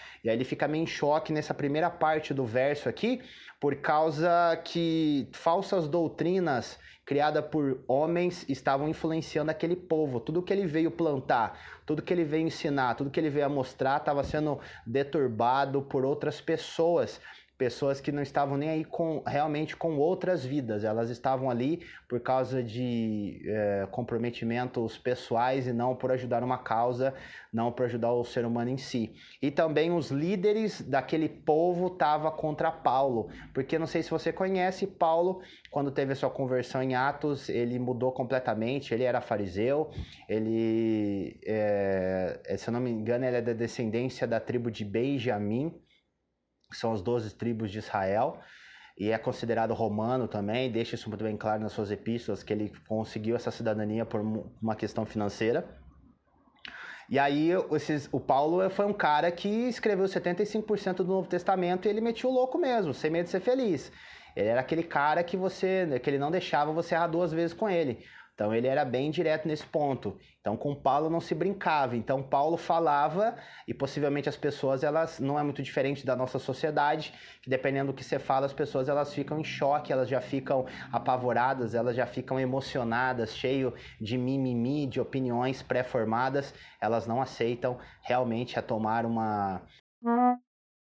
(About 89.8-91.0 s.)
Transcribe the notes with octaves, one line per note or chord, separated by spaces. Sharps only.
A#3
B3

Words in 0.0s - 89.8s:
E aí ele fica meio em choque nessa primeira parte do verso aqui, por causa que falsas doutrinas criadas por homens estavam influenciando aquele povo. Tudo que ele veio plantar, tudo que ele veio ensinar, tudo que ele veio mostrar estava sendo deturbado por outras pessoas pessoas que não estavam nem aí com realmente com outras vidas, elas estavam ali por causa de é, comprometimentos pessoais e não por ajudar uma causa, não por ajudar o ser humano em si. E também os líderes daquele povo estavam contra Paulo, porque não sei se você conhece Paulo, quando teve a sua conversão em Atos, ele mudou completamente, ele era fariseu, ele, é, se eu não me engano, ele é da descendência da tribo de Benjamim, são as 12 tribos de Israel, e é considerado romano também, deixa isso muito bem claro nas suas epístolas, que ele conseguiu essa cidadania por uma questão financeira. E aí, esses, o Paulo foi um cara que escreveu 75% do Novo Testamento e ele metia o louco mesmo, sem medo de ser feliz. Ele era aquele cara que você, que ele não deixava você errar duas vezes com ele. Então ele era bem direto nesse ponto. Então com Paulo não se brincava. Então Paulo falava e possivelmente as pessoas elas não é muito diferente da nossa sociedade, que dependendo do que você fala, as pessoas elas ficam em choque, elas já ficam apavoradas, elas já ficam emocionadas, cheio de mimimi, de opiniões pré-formadas, elas não aceitam realmente a tomar uma